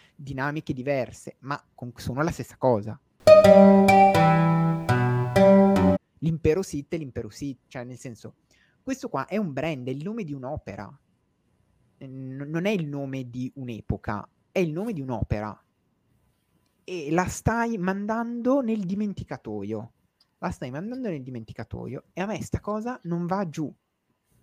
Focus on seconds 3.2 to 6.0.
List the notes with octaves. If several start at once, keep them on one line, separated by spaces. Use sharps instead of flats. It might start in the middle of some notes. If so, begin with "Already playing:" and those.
D#5
G3
G4
E3
B2
G3
F#2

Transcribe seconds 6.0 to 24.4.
L'impero Sith è l'impero Sith, cioè nel senso, questo qua è un brand, è il nome di un'opera, N- non è il nome di un'epoca, è il nome di un'opera. E la stai mandando nel dimenticatoio. La stai mandando nel dimenticatoio e a me sta cosa non va giù.